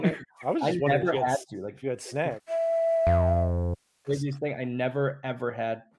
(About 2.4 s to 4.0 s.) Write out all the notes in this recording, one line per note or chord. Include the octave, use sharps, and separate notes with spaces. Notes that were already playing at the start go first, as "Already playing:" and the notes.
E5
F2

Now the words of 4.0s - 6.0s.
craziest thing i never ever had